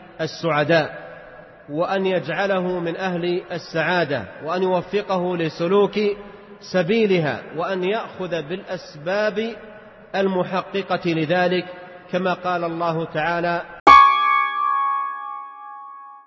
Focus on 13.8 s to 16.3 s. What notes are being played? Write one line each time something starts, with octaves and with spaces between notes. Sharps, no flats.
G#5 C#6 D6